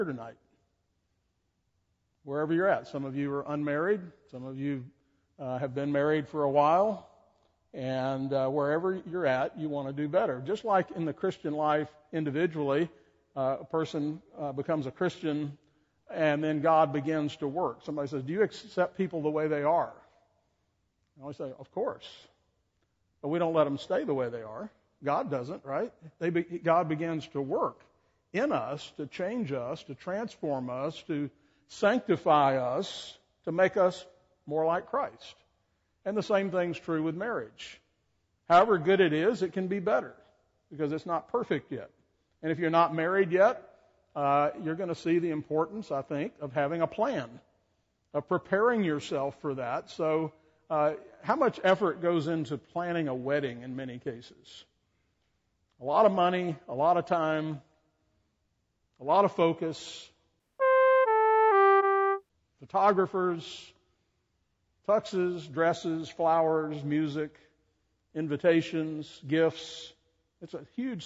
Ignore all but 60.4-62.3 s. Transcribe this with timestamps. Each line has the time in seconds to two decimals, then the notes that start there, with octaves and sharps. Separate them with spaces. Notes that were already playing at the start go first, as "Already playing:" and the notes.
60.61 C5
61.06 A4
61.52 G4
61.82 G4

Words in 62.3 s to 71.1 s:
photographers, tuxes, dresses, flowers, music, invitations, gifts. It's a huge